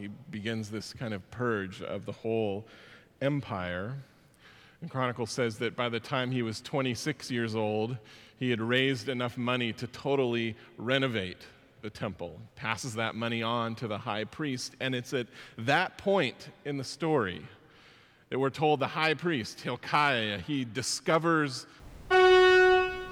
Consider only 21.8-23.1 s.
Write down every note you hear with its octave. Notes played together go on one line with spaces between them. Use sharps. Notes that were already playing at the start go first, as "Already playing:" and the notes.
F#4